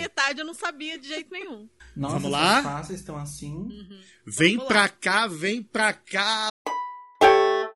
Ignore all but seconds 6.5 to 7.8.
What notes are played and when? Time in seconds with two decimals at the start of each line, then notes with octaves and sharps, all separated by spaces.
6.66 B5
7.21 A3 G4 C#5 G5